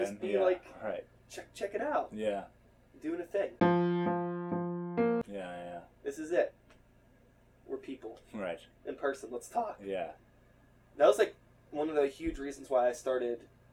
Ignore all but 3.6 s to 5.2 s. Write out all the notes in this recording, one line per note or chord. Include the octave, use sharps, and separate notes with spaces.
F3
F3
F3
A#3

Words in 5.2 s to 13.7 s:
Yeah. Yeah. This is it. We're people Right. in person. Let's talk. Yeah. That was like one of the huge reasons why I started